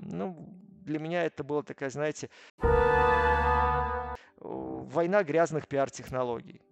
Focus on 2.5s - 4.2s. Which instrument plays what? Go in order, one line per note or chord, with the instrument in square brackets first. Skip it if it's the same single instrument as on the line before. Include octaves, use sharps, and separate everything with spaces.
[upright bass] D2 [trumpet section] A#3 B3 [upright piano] A#4 [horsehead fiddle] B4 A5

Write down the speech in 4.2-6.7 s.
война грязных пиар-технологий.